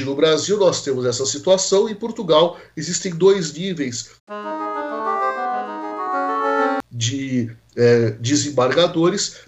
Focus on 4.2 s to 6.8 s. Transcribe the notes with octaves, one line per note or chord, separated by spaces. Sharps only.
G#3
D#4
G#4
D4
A3
G4
C5
B3
G#3
D#4
G#4
F#4
C#4
A4
C#4
C4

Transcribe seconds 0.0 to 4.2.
no Brasil nós temos essa situação, em Portugal existem dois níveis